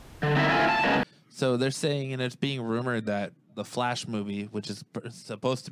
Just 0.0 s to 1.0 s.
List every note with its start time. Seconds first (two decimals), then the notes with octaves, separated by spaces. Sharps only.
0.23 D3
0.36 C4 D#4 E4 A#4 D5 E5
0.48 D4 E4 F4 G#5
0.69 A5
0.84 F#2 C#3 G#3 A#3 B3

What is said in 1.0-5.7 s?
so they're saying and it's being rumored that the Flash movie, which is supposed to